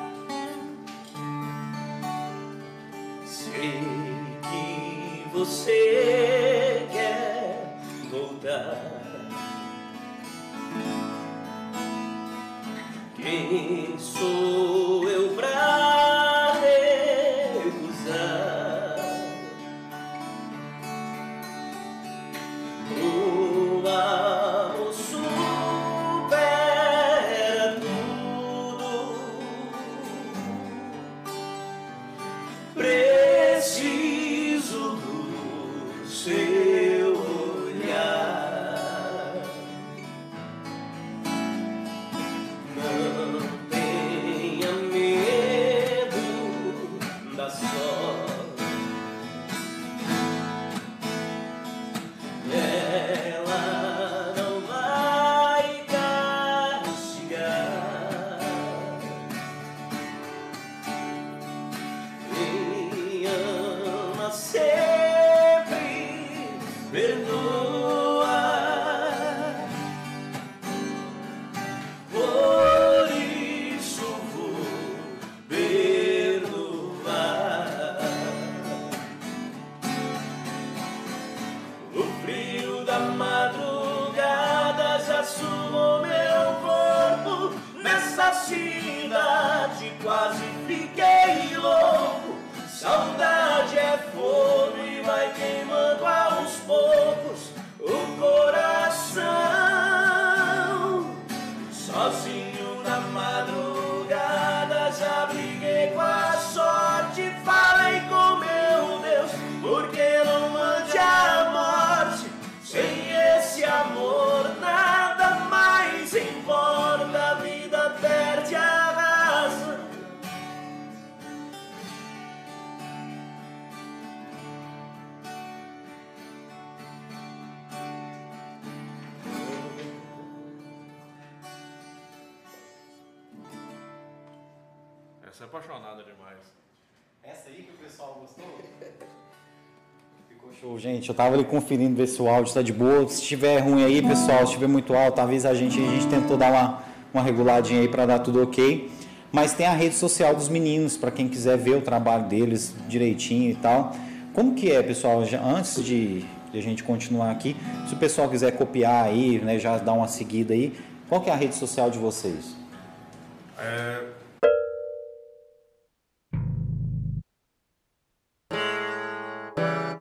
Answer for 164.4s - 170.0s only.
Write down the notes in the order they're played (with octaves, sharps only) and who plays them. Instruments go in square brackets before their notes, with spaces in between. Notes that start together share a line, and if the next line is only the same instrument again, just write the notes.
[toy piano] A#4 B4 D5
[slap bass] G#1 C3 E3
[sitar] A2 G#3
C#3 E3 G3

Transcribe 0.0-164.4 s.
Sei que você quer voltar. Quem sou eu pra amor quase fiquei louco. Saudade é fogo e vai queimando aos poucos O coração. Sozinho na madrugada já briguei com a sorte. Falei com meu Deus, porque apaixonada demais. Essa aí que o pessoal gostou? Ficou show, gente. Eu tava ali conferindo ver se o áudio tá de boa. Se estiver ruim aí, pessoal, se estiver muito alto, avisa a gente. A gente tentou dar uma, uma reguladinha aí para dar tudo ok. Mas tem a rede social dos meninos, para quem quiser ver o trabalho deles direitinho e tal. Como que é, pessoal? Já, antes de, de a gente continuar aqui, se o pessoal quiser copiar aí, né, já dar uma seguida aí, qual que é a rede social de vocês? É,